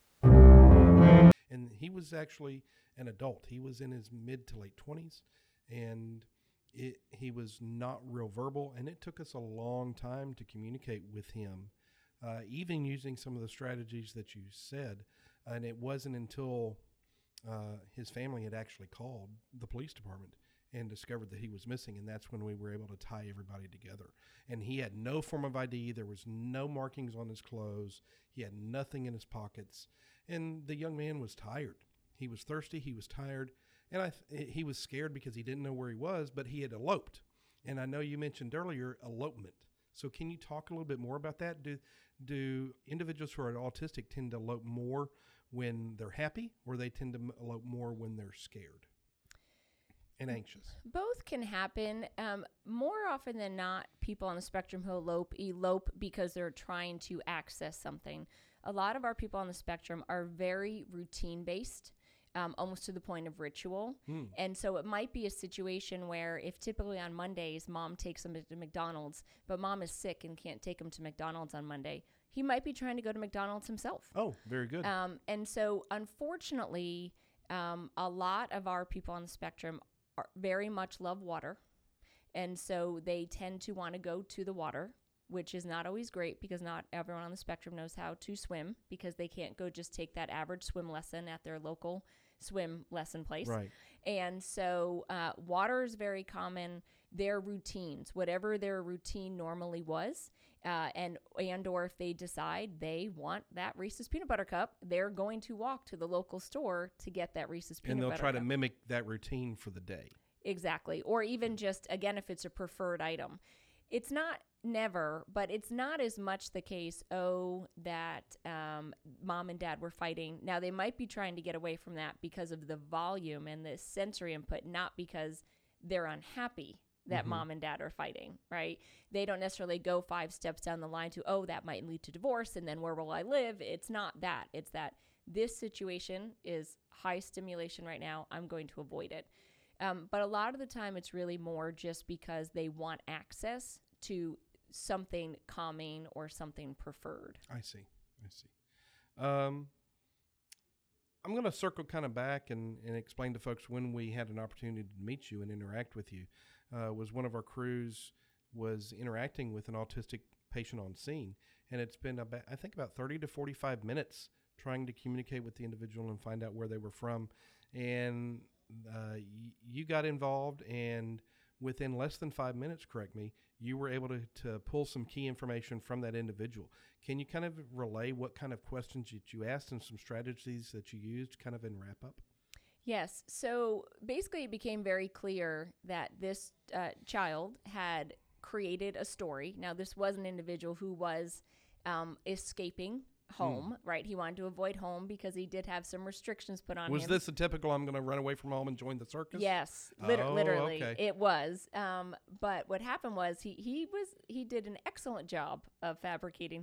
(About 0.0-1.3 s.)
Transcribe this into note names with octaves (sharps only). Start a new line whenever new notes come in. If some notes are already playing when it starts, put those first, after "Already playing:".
C2
F2
E3 F3